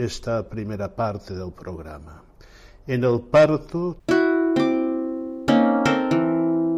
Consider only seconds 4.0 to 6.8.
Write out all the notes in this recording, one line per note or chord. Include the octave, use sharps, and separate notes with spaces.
E4 F#4
C4 D6
A#3 C4 C#4 D#4
C4 A4 A#4 C5
E3